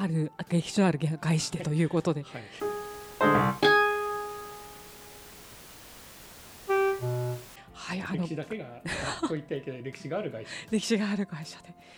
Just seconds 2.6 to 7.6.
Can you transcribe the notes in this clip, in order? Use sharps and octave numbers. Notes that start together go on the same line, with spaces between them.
G#4
D3 G#3 A4 C5
C2
G#4 G#5
G4
B2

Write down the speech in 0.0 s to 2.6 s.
ある歴史のある外資でということで、はい、